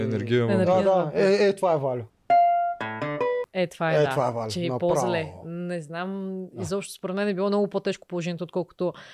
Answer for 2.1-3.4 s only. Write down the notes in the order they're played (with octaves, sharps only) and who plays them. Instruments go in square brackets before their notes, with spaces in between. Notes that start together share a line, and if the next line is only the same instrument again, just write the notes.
[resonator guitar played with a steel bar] F5
A2
D3
B4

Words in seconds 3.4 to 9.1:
Е, това е, Е, да. това е Валя. Че е по-зле. Не знам, изобщо според мен е било много по-тежко положението, отколкото